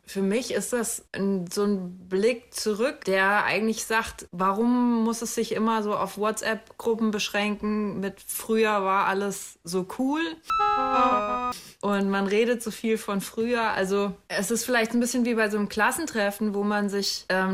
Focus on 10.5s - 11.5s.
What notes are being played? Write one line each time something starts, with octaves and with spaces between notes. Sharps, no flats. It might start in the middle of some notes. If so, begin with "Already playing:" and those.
Already playing: E6
G#4
C4
B3 D#6
G#3
B3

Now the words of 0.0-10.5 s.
Für mich ist das ein, so ein Blick zurück, der eigentlich sagt, warum muss es sich immer so auf WhatsApp-Gruppen beschränken? Mit früher war alles so cool